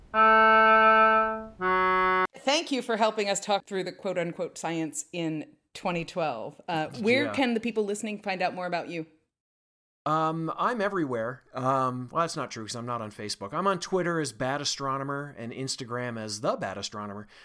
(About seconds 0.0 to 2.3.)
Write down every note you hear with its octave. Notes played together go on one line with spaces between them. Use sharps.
A3
F#3